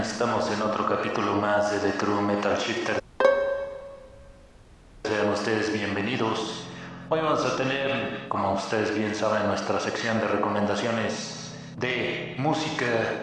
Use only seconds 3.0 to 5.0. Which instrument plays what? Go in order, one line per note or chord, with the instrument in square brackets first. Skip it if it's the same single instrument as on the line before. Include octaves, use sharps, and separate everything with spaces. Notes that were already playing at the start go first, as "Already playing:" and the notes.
[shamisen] C5 C#5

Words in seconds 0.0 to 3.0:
Estamos en otro capítulo más de The True Metal Shifter.